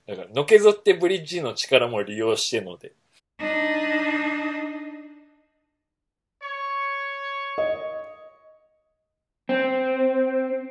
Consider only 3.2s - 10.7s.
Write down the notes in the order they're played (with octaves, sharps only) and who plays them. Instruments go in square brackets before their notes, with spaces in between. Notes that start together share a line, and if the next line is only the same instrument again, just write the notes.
[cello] D4 D#4
[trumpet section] C#5 C#6
[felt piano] D#5
[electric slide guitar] C4